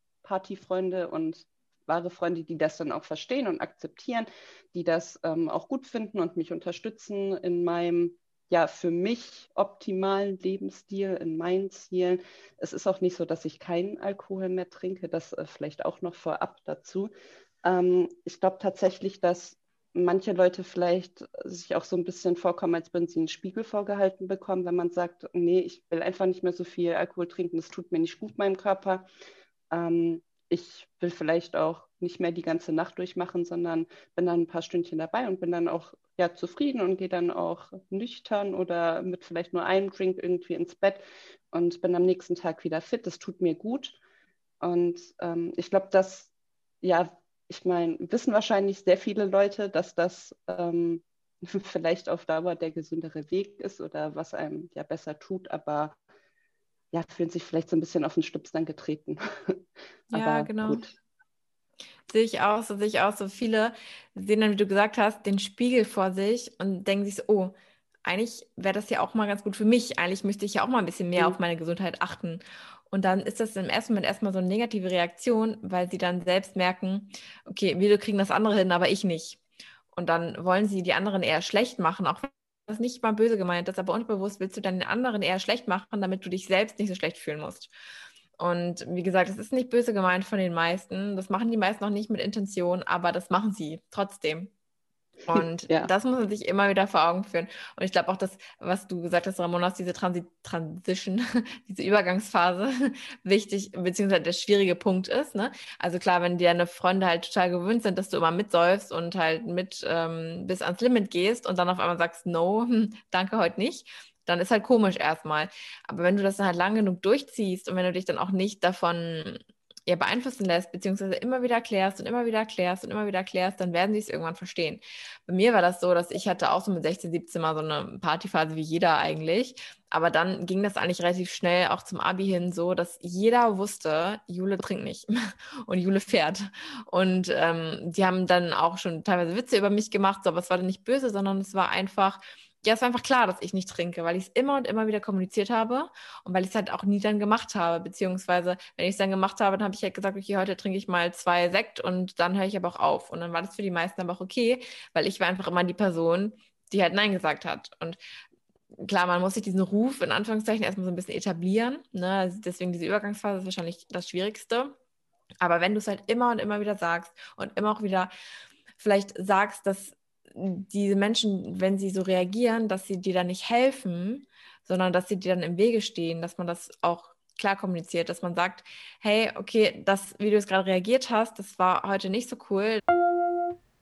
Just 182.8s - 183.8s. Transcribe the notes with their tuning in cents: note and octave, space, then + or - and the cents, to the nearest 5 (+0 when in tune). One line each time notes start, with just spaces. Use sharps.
F4 +0 F5 +0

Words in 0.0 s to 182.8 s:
Partyfreunde und wahre Freunde, die das dann auch verstehen und akzeptieren, die das ähm, auch gut finden und mich unterstützen in meinem ja für mich optimalen Lebensstil, in meinen Zielen. Es ist auch nicht so, dass ich keinen Alkohol mehr trinke, das äh, vielleicht auch noch vorab dazu. Ähm, ich glaube tatsächlich, dass manche Leute vielleicht sich auch so ein bisschen vorkommen, als würden sie einen Spiegel vorgehalten bekommen, wenn man sagt, nee, ich will einfach nicht mehr so viel Alkohol trinken, das tut mir nicht gut meinem Körper. Ähm, ich will vielleicht auch nicht mehr die ganze Nacht durchmachen, sondern bin dann ein paar Stündchen dabei und bin dann auch ja zufrieden und gehe dann auch nüchtern oder mit vielleicht nur einem Drink irgendwie ins Bett und bin am nächsten Tag wieder fit. Das tut mir gut. Und ähm, ich glaube, dass, ja, ich meine, wissen wahrscheinlich sehr viele Leute, dass das ähm, vielleicht auf Dauer der gesündere Weg ist oder was einem ja besser tut, aber ja, fühlen sich vielleicht so ein bisschen auf den Stups dann getreten. ja, genau. Gut. Sehe ich auch so, sehe ich auch so. Viele sehen dann, wie du gesagt hast, den Spiegel vor sich und denken sich so, oh, eigentlich wäre das ja auch mal ganz gut für mich. Eigentlich müsste ich ja auch mal ein bisschen mehr mhm. auf meine Gesundheit achten. Und dann ist das im ersten Moment erstmal so eine negative Reaktion, weil sie dann selbst merken, okay, wir kriegen das andere hin, aber ich nicht. Und dann wollen sie die anderen eher schlecht machen, auch was nicht mal böse gemeint ist, aber unbewusst willst du dann den anderen eher schlecht machen, damit du dich selbst nicht so schlecht fühlen musst. Und wie gesagt, es ist nicht böse gemeint von den meisten. Das machen die meisten noch nicht mit Intention, aber das machen sie trotzdem. Und ja. das muss man sich immer wieder vor Augen führen. Und ich glaube auch, dass, was du gesagt hast, Ramon, aus diese Transi Transition, diese Übergangsphase wichtig, beziehungsweise der schwierige Punkt ist. Ne? Also klar, wenn dir deine Freunde halt total gewöhnt sind, dass du immer mitsäufst und halt mit ähm, bis ans Limit gehst und dann auf einmal sagst, no, danke, heute nicht, dann ist halt komisch erstmal. Aber wenn du das dann halt lang genug durchziehst und wenn du dich dann auch nicht davon ja, beeinflussen lässt, beziehungsweise immer wieder klärst und immer wieder klärst und immer wieder klärst, dann werden sie es irgendwann verstehen. Bei mir war das so, dass ich hatte auch so mit 16, 17 mal so eine Partyphase wie jeder eigentlich. Aber dann ging das eigentlich relativ schnell auch zum Abi hin so, dass jeder wusste, Jule trinkt nicht und Jule fährt. Und ähm, die haben dann auch schon teilweise Witze über mich gemacht, so, aber es war dann nicht böse, sondern es war einfach, ja, es war einfach klar, dass ich nicht trinke, weil ich es immer und immer wieder kommuniziert habe und weil ich es halt auch nie dann gemacht habe. Beziehungsweise, wenn ich es dann gemacht habe, dann habe ich halt gesagt, okay, heute trinke ich mal zwei Sekt und dann höre ich aber auch auf. Und dann war das für die meisten aber auch okay, weil ich war einfach immer die Person, die halt Nein gesagt hat. Und klar, man muss sich diesen Ruf in Anführungszeichen erstmal so ein bisschen etablieren. Ne? Also deswegen diese Übergangsphase ist wahrscheinlich das Schwierigste. Aber wenn du es halt immer und immer wieder sagst und immer auch wieder vielleicht sagst, dass diese Menschen, wenn sie so reagieren, dass sie dir dann nicht helfen, sondern dass sie dir dann im Wege stehen, dass man das auch klar kommuniziert, dass man sagt, hey, okay, das, wie du es gerade reagiert hast, das war heute nicht so cool,